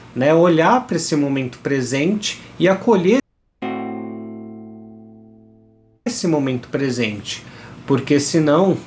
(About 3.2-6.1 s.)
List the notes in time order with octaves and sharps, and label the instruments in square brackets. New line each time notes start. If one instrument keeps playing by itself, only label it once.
[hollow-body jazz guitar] A2 C4 F#4